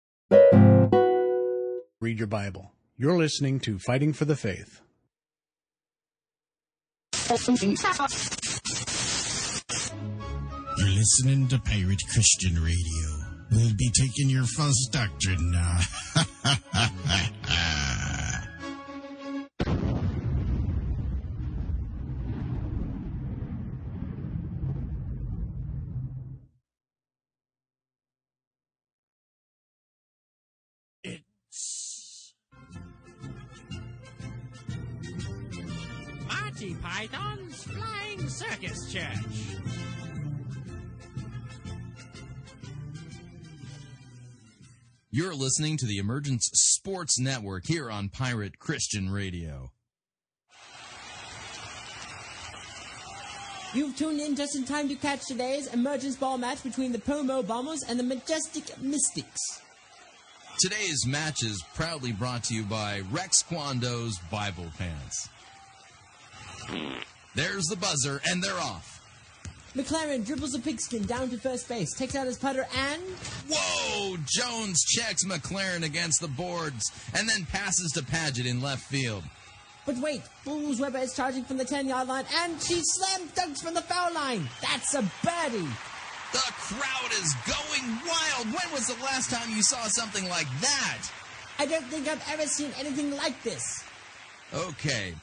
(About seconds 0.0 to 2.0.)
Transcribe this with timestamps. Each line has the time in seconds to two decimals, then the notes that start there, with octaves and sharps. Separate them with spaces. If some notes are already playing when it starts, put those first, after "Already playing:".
0.31 A#4 B4 C#5 D#5 E5
0.52 G#2 C3 F3
0.92 F#4 B4